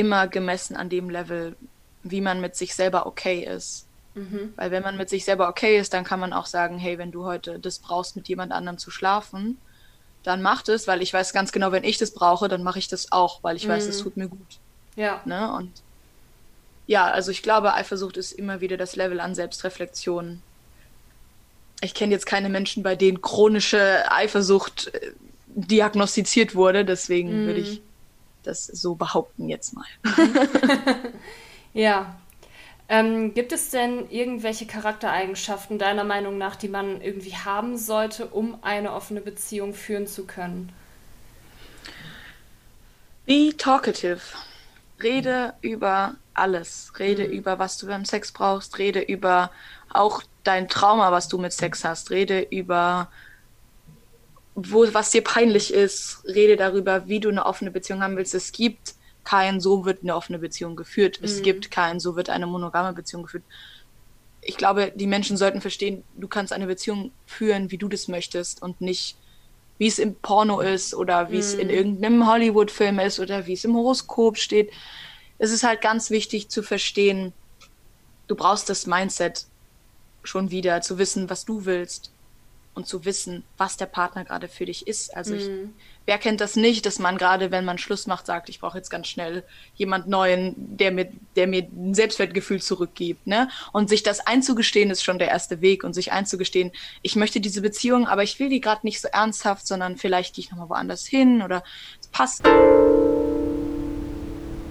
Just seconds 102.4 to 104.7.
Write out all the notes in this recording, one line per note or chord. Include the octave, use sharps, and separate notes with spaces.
D4 E4 A4 A#4 C5 D5